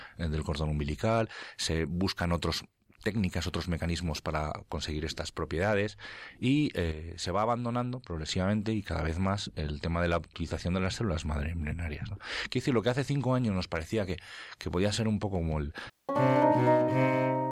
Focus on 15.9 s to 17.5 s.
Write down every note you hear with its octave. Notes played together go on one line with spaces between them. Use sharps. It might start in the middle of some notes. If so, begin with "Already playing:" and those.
C#4
C3 D4
D4
D#4
B2
D#4
C3